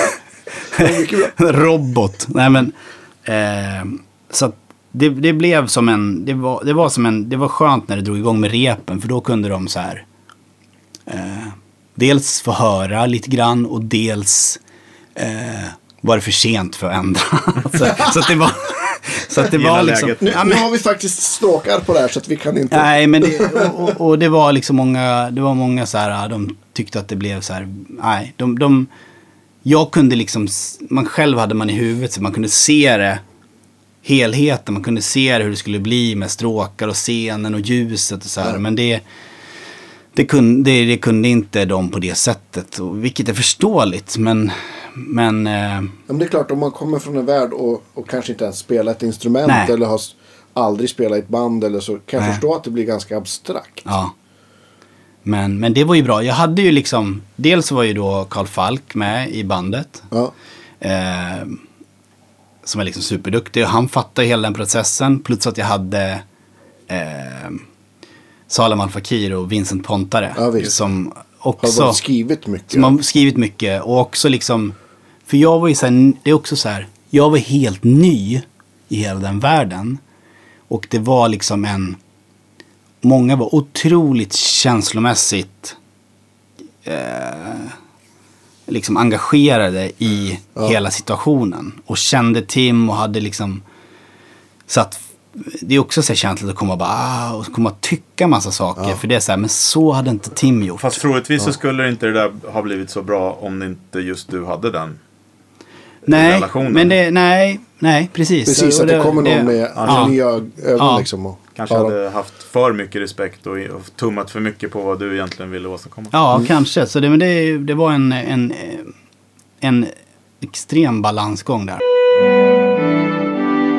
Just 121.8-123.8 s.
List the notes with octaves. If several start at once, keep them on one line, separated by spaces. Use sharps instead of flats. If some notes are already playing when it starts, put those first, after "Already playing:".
Already playing: B4
A2 G3 B3
E3 G3 D4 A4
E3 B3 D4 G4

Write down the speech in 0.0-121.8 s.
Robot. Nej men, eh, så att det, det blev som en, det var, det var som en, det var skönt när det drog igång med repen för då kunde de så här, eh, dels få höra lite grann och dels eh, var det för sent för att ändra. så, så att det var, så att det Gilla var liksom. Nu, ja, nu men, har vi faktiskt stråkar på det här så att vi kan inte... Nej, men det, och, och, och det var liksom många, det var många så här, de tyckte att det blev så här, nej, de, de, jag kunde liksom, man själv hade man i huvudet så man kunde se det, helheten, man kunde se det hur det skulle bli med stråkar och scenen och ljuset och så här, Ja. men det, det kunde, det, det kunde inte de på det sättet, och, vilket är förståeligt, men, men, eh, Ja, men det är klart, om man kommer från en värld och, och kanske inte ens spelar ett instrument Nej. eller har aldrig spelat i ett band eller så kan jag Nej. förstå att det blir ganska abstrakt. Ja. Men, men det var ju bra. Jag hade ju liksom, dels var ju då Carl Falk med i bandet. Ja. Eh, som är liksom superduktig. Och han fattade hela den processen. Plus att jag hade eh, Salem Al Fakir och Vincent Pontare. Ja, som Har också bara skrivit mycket. som har skrivit mycket. Och också liksom, för jag var ju så här, det är också så här, jag var helt ny i hela den världen. Och det var liksom en, många var otroligt känslomässigt eh, liksom engagerade i Ja. hela situationen. Och kände Tim och hade liksom, så att det är också så känsligt att komma och bara, ah, och komma och tycka massa saker. Ja. För det är så här, men så hade inte Tim gjort. Fast troligtvis så skulle inte det där ha blivit så bra om inte just du hade den. Nej, relationen. men det, nej, nej, precis. Precis, att det kommer någon med ja. nya ögon Ja. liksom. Och Kanske Ja, hade haft för mycket respekt och, och tummat för mycket på vad du egentligen ville åstadkomma. Ja, kanske. Så det, men det, det var en, en, en extrem balansgång där.